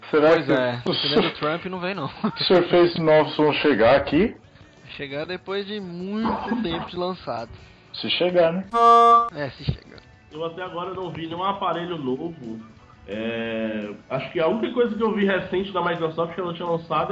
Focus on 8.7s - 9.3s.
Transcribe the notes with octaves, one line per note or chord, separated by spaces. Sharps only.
A#3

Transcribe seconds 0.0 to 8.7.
Será pois que é, o sur... Trump não vem não. Surface novos vão chegar aqui? Chegar depois de muito tempo de lançado. Se chegar, né?